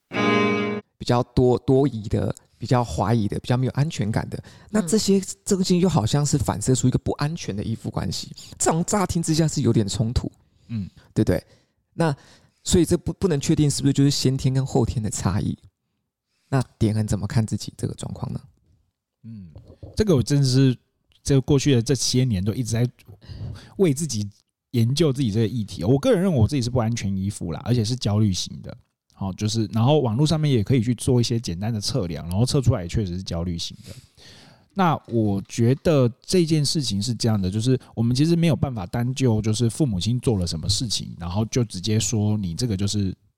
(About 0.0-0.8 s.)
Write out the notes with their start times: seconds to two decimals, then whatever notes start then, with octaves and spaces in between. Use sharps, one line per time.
0.12 G2 A#2 G#3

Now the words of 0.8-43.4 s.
比较多多疑的、比较怀疑的、比较没有安全感的。那这些东西又好像是反射出一个不安全的依附关系，这种乍听之下是有点冲突，嗯，对不对？那所以这不不能确定是不是就是先天跟后天的差异？那点恒怎么看自己这个状况呢？嗯，这个我真的是这过去的这些年都一直在为自己。研究自己这个议题，我个人认为我自己是不安全依附啦，而且是焦虑型的。好，就是然后网络上面也可以去做一些简单的测量，然后测出来也确实是焦虑型的。那我觉得这件事情是这样的，就是我们其实没有办法单就就是父母亲做了什么事情，然后就直接说你这个就是